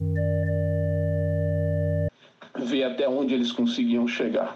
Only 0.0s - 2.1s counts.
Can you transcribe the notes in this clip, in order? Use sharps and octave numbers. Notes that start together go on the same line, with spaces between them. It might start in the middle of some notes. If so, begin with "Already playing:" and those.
Already playing: F#2 D#3
D5
D5